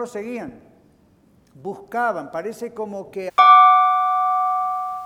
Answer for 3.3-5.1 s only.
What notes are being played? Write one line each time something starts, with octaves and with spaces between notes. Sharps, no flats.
F#5 D6